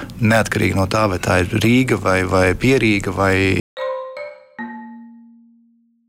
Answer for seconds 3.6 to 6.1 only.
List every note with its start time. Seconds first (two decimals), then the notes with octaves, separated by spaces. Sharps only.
3.77 C5 D5 B5 C6
4.17 D5
4.59 A#3